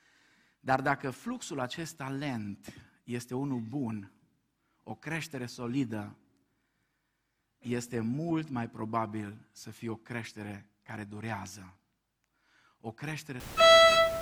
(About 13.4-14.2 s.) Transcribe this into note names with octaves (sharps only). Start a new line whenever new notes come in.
E5